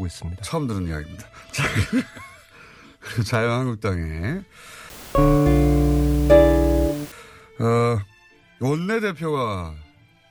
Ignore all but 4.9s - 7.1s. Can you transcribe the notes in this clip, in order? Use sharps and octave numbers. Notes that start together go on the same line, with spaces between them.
D#1 D3 C#5
B1 F4
E4 G#4 D5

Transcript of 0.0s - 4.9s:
있습니다. 처음 들은 이야기입니다. 그리고 자유한국당에